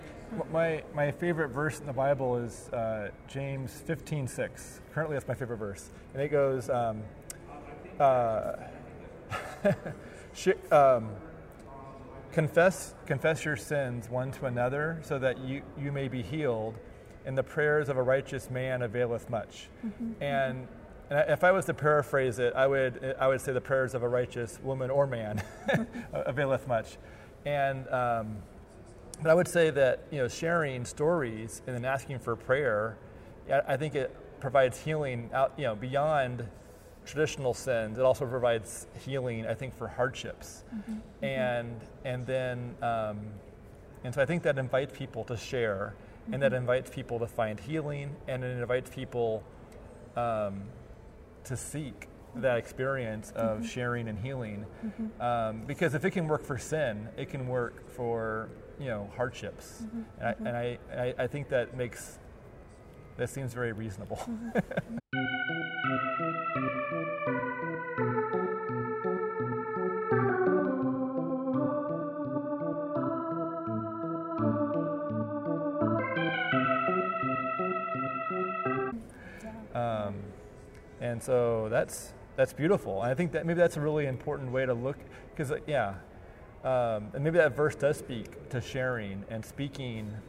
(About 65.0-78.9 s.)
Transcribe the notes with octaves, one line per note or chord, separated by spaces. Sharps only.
C3 F#5
E3
C3 E5
E3
C3 D5
E3
C3 B4
E3
B2 A4
F#3
B2
F#3
B2
F#3
B2 G4
F#4
F#3 D4
C4
C3
E3
C3 D4
E3
C3
E3
C3 E4
E3
A2
E3
A2 D4
E3
A2
E3
A2 E4
C5
E3 G5
F#5
C3 E5
F#3
C3
F#3
C3
F#3
C3 G4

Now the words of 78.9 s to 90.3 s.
um, and so that's that's beautiful. And I think that maybe that's a really important way to look because uh, yeah. Um, and maybe that verse does speak to sharing and speaking